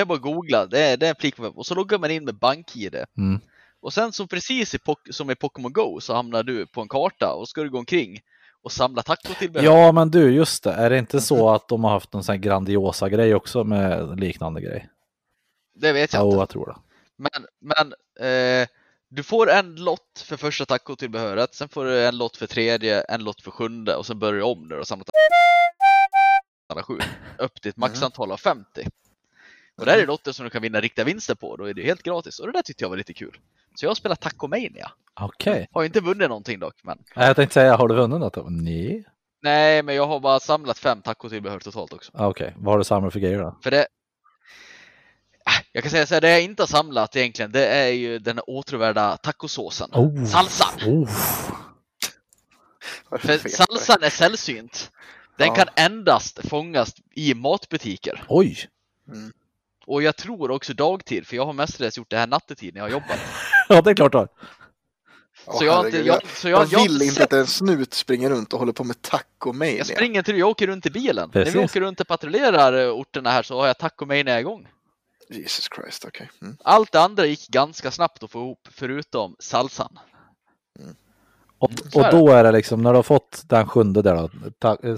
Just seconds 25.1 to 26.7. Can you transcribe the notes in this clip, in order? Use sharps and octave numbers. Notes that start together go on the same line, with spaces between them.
D#5
F5
G5
G5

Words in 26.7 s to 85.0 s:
alla sju. Upp till ett maxantal av 50. Och där är lotter som du kan vinna riktiga vinster på, då är det helt gratis. Och det där tyckte jag var lite kul. Så jag har spelat Tacomania. Okej. Har inte vunnit någonting dock, men Jag tänkte säga, har du vunnit något? Nej. nej, men jag har bara samlat fem tacotillbehör totalt också. Okej, vad har du samlat för grejer då? För det... Jag kan säga så här, det jag inte har samlat egentligen, det är ju den åtråvärda tacosåsen. Oh. Salsan! Oh. För salsan är sällsynt. Den Ja. kan endast fångas i matbutiker. Oj! Och jag tror också dagtid, för jag har mestadels gjort det här nattetid när jag har jobbat. Ja, det är klart. Åh, så jag har inte, jag, så jag, jag jag, vill inte sett- att en snut springer runt och håller på med tacomania. jag springer inte, jag åker runt i bilen. När Precis. vi åker runt och patrullerar orterna här så har jag tacomania igång. Jesus Christ, okej. Mm. Allt det andra gick ganska snabbt att få ihop, förutom salsan. Och, Så är och då är det liksom, när du har fått den sjunde där då, ta,